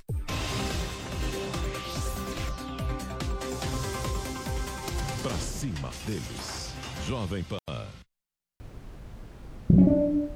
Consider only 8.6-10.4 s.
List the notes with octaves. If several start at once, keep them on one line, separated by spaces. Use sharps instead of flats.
F#3
C#4
D4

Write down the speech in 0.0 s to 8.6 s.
Cima deles. Jovem Pan.